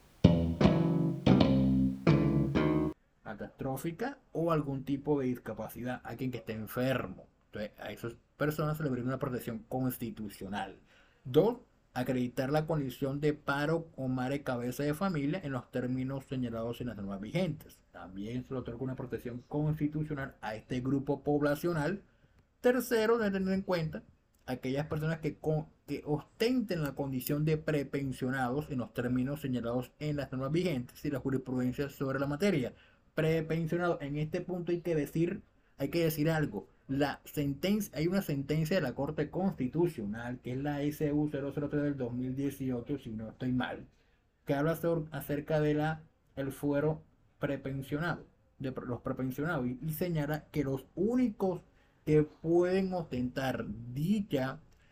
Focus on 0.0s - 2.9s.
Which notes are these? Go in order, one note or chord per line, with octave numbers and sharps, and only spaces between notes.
E2
F#1 D2 E3 F#3
F1 B1 G#2 G3
C2
C#2 D3 E3
D2 D#3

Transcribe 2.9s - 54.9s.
Catastrófica o algún tipo de discapacidad, a quien que esté enfermo. Entonces, a esas personas se le brinda una protección constitucional. Dos, acreditar la condición de paro o madre cabeza de familia en los términos señalados en las normas vigentes. También se le otorga una protección constitucional a este grupo poblacional. Tercero, de tener en cuenta aquellas personas que, que ostenten la condición de prepensionados en los términos señalados en las normas vigentes y la jurisprudencia sobre la materia. Prepensionado, en este punto hay que decir, hay que decir algo. La sentencia, hay una sentencia de la Corte Constitucional, que es la SU 003 del 2018, si no estoy mal, que habla acerca de la el fuero prepensionado, de los prepensionados, y señala que los únicos que pueden ostentar dicha,